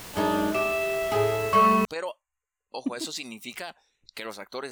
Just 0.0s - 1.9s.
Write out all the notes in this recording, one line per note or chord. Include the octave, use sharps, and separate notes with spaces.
F#2 G#3 D4 D#4
G4 E5 E7
A2 G#4
G3 A3 C#6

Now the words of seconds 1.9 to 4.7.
pero ojo, eso significa que los actores